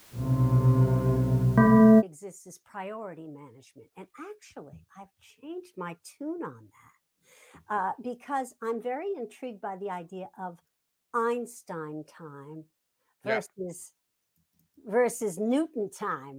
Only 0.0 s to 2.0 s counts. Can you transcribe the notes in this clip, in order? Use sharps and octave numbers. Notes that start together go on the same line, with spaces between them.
B1 C3
A3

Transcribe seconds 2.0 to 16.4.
exists is priority management. And actually, I've changed my tune on that uh, because I'm very intrigued by the idea of Einstein time Yeah. versus versus Newton time,